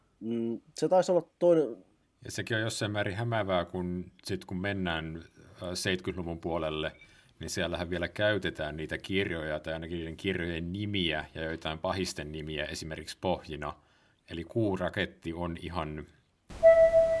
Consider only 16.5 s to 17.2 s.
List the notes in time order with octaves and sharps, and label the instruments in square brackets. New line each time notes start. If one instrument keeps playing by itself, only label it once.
[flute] E5